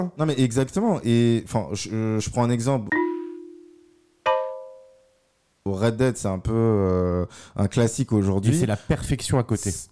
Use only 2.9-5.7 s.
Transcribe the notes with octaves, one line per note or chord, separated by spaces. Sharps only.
D#4 F4
C5 D#5 A5 B5 D6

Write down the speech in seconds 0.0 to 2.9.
hein. non mais exactement. Et enfin, je, je prends un exemple.